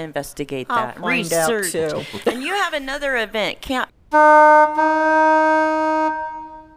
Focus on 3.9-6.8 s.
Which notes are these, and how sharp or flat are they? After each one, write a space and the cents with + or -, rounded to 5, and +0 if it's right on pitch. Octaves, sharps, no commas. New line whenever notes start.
D#4 -40
D#4 +10